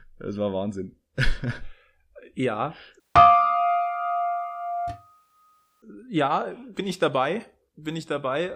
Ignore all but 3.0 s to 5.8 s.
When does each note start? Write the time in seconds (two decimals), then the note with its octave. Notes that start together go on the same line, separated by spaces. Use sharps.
3.15 F5 D6 D#6